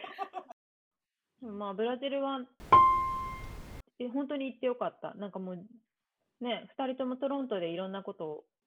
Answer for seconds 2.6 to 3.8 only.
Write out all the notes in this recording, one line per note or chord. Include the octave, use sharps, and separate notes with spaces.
C6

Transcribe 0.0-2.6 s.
まあ、ブラジルは